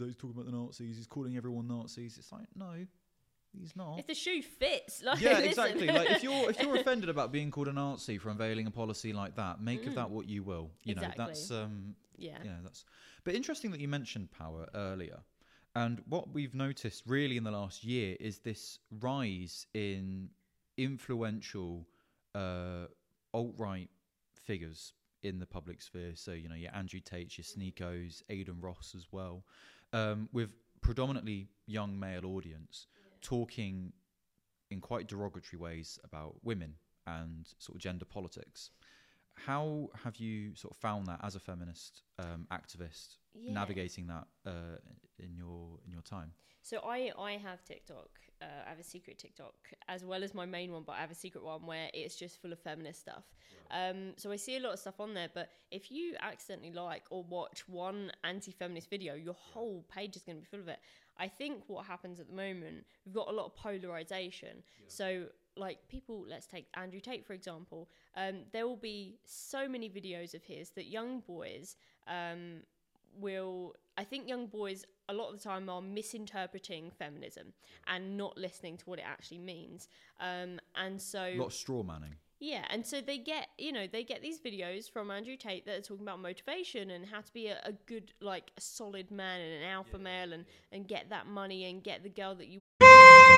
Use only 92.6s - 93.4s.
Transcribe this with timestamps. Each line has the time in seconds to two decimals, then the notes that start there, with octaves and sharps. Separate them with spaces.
92.82 C5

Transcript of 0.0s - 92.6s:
He's talking about the Nazis. He's calling everyone Nazis. It's like, no, he's not. If the shoe fits, like yeah, exactly. like if you're if you're offended about being called a Nazi for unveiling a policy like that, make of that what you will. You know, Mm. That's um, yeah. yeah, that's. But interesting that you mentioned power earlier, and what we've noticed really in the last year is this rise in influential uh, alt right figures in the public sphere. So you know, your Andrew Tate, your Sneakos, Adin Ross as well, um, with predominantly young male audience talking in quite derogatory ways about women and sort of gender politics. How have you sort of found that as a feminist um, activist, Yeah. navigating that uh, in your in your time? So I I have TikTok. Uh, I have a secret TikTok as well as my main one, but I have a secret one where it's just full of feminist stuff. Um, so I see a lot of stuff on there. But if you accidentally like or watch one anti-feminist video, your whole page is going to be full of it. I think what happens at the moment, we've got a lot of polarization. So like people, let's take Andrew Tate for example. Um, there will be so many videos of his that young boys. Um, will I think young boys a lot of the time are misinterpreting feminism and not listening to what it actually means. Um, and so A lot of straw manning. Yeah, and so they get, you know, they get these videos from Andrew Tate that are talking about motivation and how to be a, a good, like, a solid man and an alpha male and, and get that money and get the girl that you